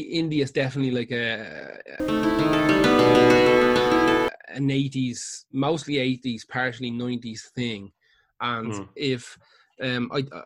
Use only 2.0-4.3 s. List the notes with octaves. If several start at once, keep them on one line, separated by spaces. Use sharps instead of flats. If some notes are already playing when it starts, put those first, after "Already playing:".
Already playing: C4 D#4
A3
E4
D#3
A4
G3
B3
B2
B2
F#4
A4
B3
B3
E4
A4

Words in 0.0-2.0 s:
indie is definitely like a